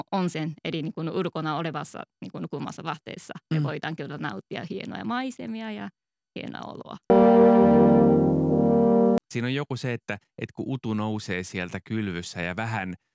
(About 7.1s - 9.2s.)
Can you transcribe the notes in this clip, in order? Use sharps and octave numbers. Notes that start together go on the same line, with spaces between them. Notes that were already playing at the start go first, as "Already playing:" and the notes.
Already playing: G3 A#3
F2 D#3
G3 A#3